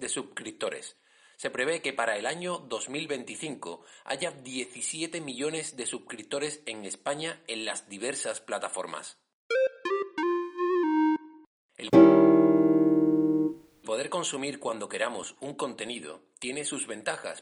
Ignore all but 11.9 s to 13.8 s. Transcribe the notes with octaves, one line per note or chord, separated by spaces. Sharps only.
D#3 G3 C#4 E4